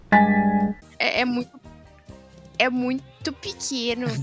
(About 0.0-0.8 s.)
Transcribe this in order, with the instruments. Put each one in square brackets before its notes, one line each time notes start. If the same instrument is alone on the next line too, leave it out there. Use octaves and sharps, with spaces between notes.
[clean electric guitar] G2 [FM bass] G#3 [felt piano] G#5 A6 B6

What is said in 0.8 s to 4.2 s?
é, é muito. É muito pequeno